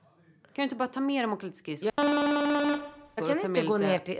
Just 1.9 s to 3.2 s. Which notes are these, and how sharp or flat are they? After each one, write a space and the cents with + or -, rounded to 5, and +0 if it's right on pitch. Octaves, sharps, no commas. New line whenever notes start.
D4 -15